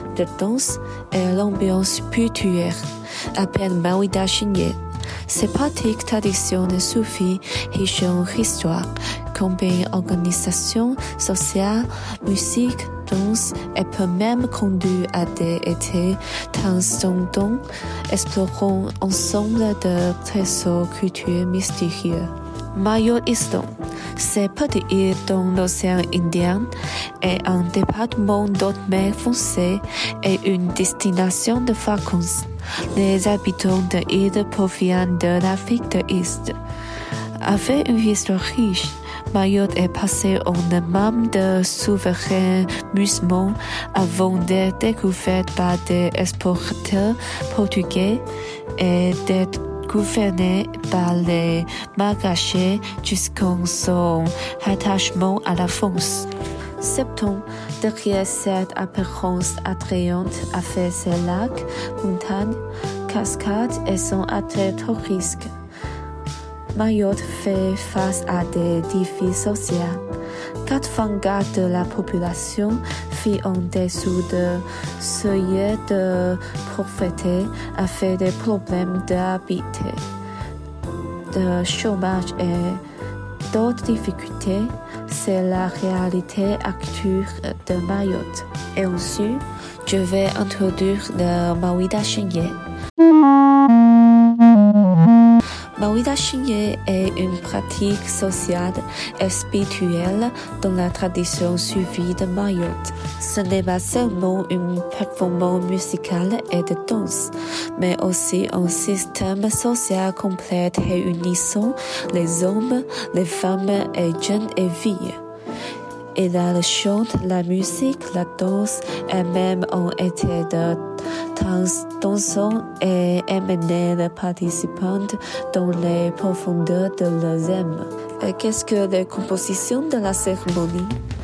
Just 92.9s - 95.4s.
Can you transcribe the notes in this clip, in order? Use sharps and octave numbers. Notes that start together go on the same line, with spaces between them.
E4
D#4
C#4
A#3
A#3
G#3
G#3
F#3
E3
A#3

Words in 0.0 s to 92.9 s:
de danse et l'ambiance spirituelle. Appelle Mawida Chenier. Ces pratiques traditionnelles soufis riches en histoire combine organisation sociale, musique, danse et peut même conduire à des étés transcendants, explorant ensemble de trésors culturels mystérieux. Mayo Island, c'est petit île dans l'océan Indien et un département d'autres mer et une destination de vacances. Les habitants de l'île proviennent de l'Afrique de l'Est. Avec une histoire riche, Mayotte est passé en main de souverains musulmans avant d'être découverte par des explorateurs portugais et d'être gouvernée par les Margachais jusqu'en son attachement à la France. Septembre, derrière cette apparence attrayante a fait ses lacs, montagnes, cascades et son attrait touristique. Mayotte fait face à des défis sociaux. Quatre fangas de la population vit en dessous de seuil de pauvreté fait des problèmes d'habiter, de chômage et d'autres difficultés. C'est la réalité actuelle de Mayotte. Et ensuite, je vais introduire le Mawida Chenye.